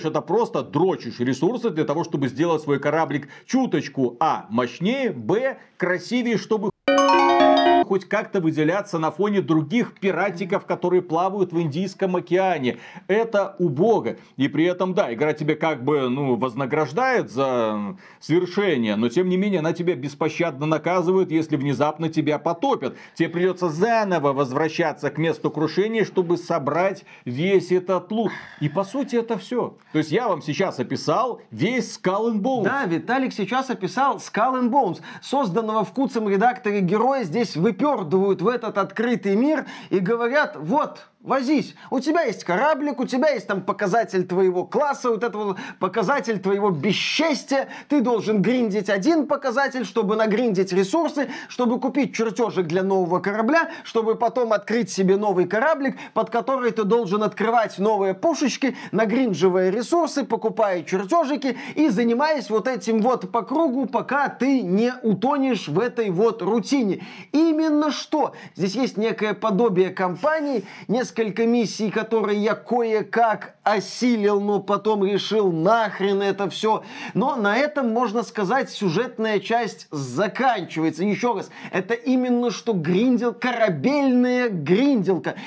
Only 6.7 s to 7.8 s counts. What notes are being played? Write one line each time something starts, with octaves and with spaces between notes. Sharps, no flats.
C#4 C#5
C#6
F4 A#5
G#5
F5
C#4 D#5
F5
F4